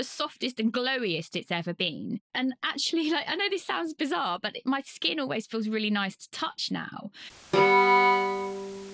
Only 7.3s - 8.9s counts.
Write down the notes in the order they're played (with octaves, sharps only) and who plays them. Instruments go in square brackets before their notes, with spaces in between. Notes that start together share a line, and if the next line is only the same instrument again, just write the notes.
[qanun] G3 [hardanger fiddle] B3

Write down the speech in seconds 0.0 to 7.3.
softest and glowiest it's ever been. And actually, like I know this sounds bizarre, but my skin always feels really nice to touch now.